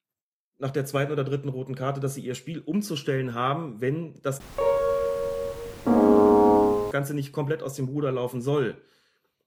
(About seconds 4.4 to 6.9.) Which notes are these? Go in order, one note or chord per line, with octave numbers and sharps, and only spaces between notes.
A#4 C#5
G#2 A#3 B3 C#4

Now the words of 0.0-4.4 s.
nach der zweiten oder dritten roten Karte, dass sie ihr Spiel umzustellen haben, wenn das